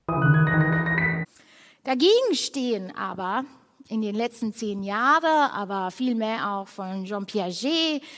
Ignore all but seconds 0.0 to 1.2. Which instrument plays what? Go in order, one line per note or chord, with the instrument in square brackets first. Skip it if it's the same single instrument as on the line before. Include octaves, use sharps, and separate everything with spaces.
[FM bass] E3 [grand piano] D#6
[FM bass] C#3
[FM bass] D#3 [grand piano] F#6
[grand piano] G#6
[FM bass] E3 [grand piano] A#6
[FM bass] D#3
[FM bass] E3 [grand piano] A#6
[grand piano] A#6
A#6
B6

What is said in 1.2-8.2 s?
Dagegen stehen aber in den letzten zehn Jahren, aber vielmehr auch von Jean Piaget